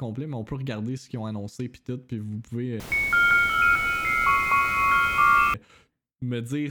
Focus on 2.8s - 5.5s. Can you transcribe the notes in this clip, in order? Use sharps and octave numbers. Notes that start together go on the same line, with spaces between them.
C#7
F6
F6
E6
D#7
F6
C7
C#6
C#6
F6
D6
E7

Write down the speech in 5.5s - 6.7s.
euh, me dire